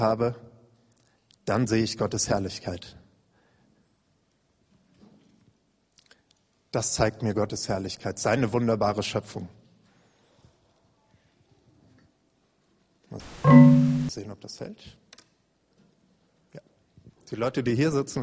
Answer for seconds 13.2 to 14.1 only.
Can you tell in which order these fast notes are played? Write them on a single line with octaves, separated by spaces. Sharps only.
D3 E3 B3